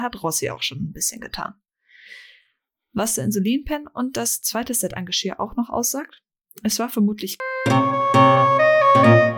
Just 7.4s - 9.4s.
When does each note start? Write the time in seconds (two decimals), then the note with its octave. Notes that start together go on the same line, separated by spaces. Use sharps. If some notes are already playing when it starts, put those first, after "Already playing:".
Already playing: C5
7.66 C#3
7.70 C3 C#5
7.92 C#5
8.14 C3 C#5
8.37 C#5
8.59 D#5
8.82 C#5
8.95 C3
9.04 A#2 D#5